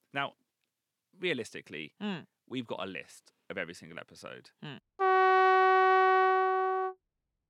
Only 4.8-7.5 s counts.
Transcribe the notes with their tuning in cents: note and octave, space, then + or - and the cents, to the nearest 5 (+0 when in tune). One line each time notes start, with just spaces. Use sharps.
F#4 +30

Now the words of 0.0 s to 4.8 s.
Now, realistically, うん、we've got a list of every single episode. Hmm.